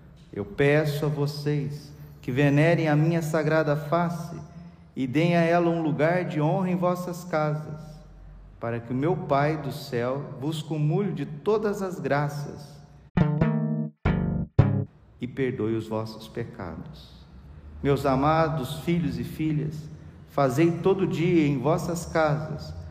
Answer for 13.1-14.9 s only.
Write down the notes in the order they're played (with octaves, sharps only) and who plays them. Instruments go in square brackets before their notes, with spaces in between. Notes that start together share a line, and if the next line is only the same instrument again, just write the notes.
[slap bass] D3 F3
D#3 A3 A#3
G1 D2 C3 F3
G#2 C#3 G3 G#3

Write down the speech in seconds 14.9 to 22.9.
e perdoe os vossos pecados. Meus amados filhos e filhas, fazei todo dia em vossas casas